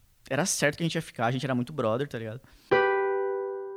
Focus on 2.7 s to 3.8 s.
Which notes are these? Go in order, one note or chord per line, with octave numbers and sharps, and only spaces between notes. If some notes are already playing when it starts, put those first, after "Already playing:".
G4 B4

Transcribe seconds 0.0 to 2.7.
era certo que a gente ia ficar, a gente era muito brother, tá ligado?